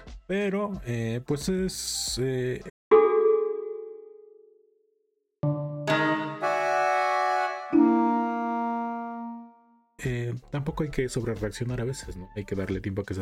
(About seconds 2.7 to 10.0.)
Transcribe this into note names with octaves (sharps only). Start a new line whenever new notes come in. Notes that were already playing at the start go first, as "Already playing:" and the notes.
D4 F#4 G#4 A4
D3
D#3 G#3
F#4 D5 E5 F#5 G#5
A#3 D4 E4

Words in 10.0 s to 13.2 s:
tampoco hay que sobre reaccionar a veces no hay que darle tiempo a que se